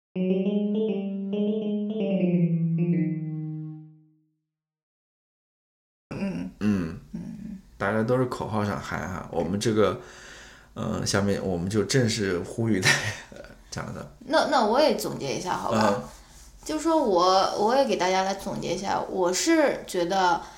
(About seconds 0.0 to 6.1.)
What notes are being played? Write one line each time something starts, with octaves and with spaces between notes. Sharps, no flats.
F#3
G3
G#3
A3
G3
G#3
A3
G#3
A3
G3
F#3
F3
E3
F3
D#3